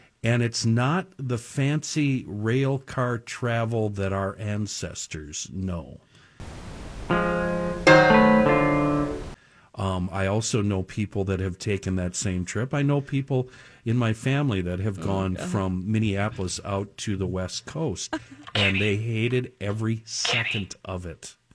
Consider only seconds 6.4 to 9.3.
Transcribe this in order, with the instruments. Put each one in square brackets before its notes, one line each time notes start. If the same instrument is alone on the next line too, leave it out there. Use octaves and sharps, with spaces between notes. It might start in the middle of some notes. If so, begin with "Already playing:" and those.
[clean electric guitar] F3 G#3
[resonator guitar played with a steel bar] D#3 F#3 C5
[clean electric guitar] A3 B4
D3 F4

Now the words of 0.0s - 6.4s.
and it's not the fancy rail car travel that our ancestors know.